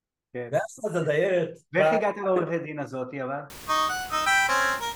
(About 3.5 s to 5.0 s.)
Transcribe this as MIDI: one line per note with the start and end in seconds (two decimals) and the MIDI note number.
3.69 3.87 63
3.69 3.87 85
3.89 4.05 78
4.12 4.24 63
4.12 4.24 88
4.26 4.46 79
4.26 4.46 83
4.26 4.46 88
4.49 4.74 60
4.49 4.74 61
4.80 4.90 70